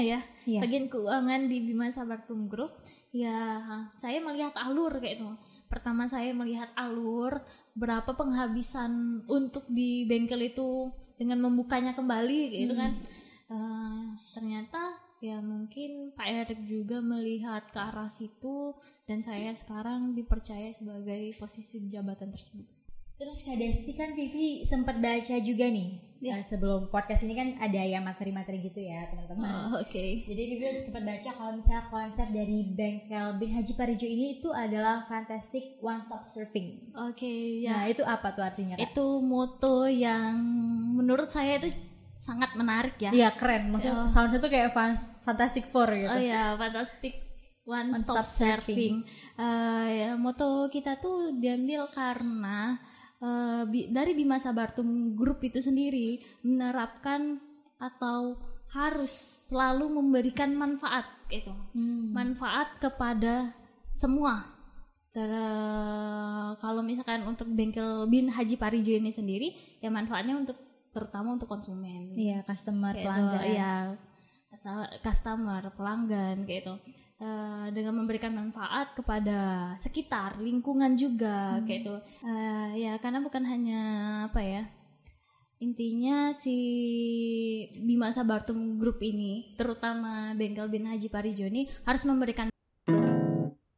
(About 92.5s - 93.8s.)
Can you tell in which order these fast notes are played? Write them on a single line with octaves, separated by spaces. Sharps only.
E3 G#3 A#2 C4 D3